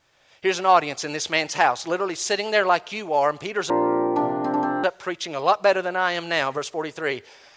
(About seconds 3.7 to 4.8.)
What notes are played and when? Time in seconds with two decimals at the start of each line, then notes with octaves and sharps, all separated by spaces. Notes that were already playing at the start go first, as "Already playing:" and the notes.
Already playing: A#2 F3 C4 D4 F4 G4 A#4 C5
4.16 C3 F3 D4
4.44 C4
4.54 D4
4.63 C4